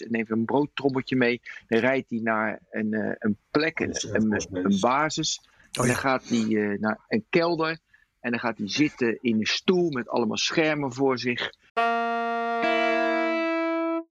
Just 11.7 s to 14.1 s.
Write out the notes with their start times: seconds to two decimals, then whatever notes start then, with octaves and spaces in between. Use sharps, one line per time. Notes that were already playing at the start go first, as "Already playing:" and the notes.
11.78 A#3
12.63 E4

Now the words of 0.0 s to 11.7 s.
en neemt een broodtrommeltje mee. Dan rijdt hij naar een, een plek, een, een, een basis. En dan gaat hij uh, naar een kelder. En dan gaat hij zitten in een stoel met allemaal schermen voor zich...